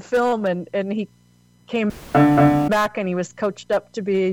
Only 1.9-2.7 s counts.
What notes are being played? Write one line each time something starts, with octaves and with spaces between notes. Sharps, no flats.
D3
D3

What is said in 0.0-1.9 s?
film, and and he came